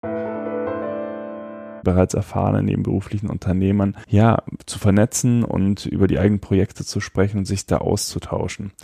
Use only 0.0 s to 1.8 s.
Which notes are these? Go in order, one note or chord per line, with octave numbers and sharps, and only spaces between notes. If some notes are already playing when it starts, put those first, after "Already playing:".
A2 B4
A4
D4
B4
A2 C5
D5